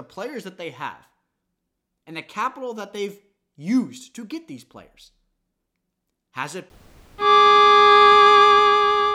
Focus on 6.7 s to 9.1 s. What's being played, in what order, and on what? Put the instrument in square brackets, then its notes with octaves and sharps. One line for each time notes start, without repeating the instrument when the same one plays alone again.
[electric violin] G#4 D6